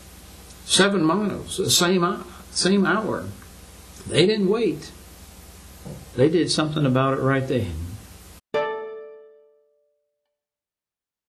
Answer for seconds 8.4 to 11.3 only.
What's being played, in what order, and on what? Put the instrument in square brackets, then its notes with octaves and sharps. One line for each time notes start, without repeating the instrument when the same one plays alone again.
[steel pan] A4 [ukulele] D5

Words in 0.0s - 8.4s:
Seven miles, the same, same hour. They didn't wait. They did something about it right then.